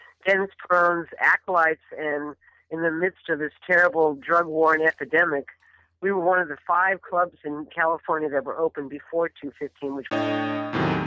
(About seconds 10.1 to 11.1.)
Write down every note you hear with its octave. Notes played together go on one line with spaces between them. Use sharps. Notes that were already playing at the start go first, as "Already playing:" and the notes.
A2 D4 C#5 D#5 G5
E2 A2 C3 D#3 F#3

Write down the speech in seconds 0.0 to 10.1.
Dennis Peron's acolytes and in the midst of this terrible drug war and epidemic, we were one of the five clubs in California that were open before 215, which